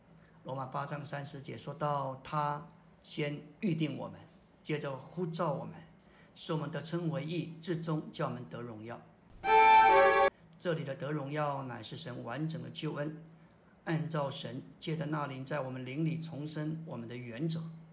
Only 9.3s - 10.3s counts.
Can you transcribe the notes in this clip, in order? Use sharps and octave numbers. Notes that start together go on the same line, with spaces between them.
A4 G5
G4 C#5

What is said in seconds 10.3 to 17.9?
这里的得荣耀，乃是神完整的救恩，按照神借着那灵在我们灵里重生我们的原则，